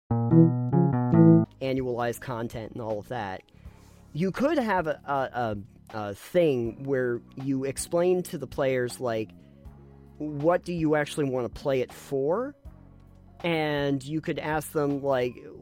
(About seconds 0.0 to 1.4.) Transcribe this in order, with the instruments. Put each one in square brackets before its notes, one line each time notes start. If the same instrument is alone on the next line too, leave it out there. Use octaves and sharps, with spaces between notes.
[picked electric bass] A#2
[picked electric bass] B2 [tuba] E3
[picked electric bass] C#3 [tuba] F3
[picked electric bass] B2
[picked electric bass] A2 [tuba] E3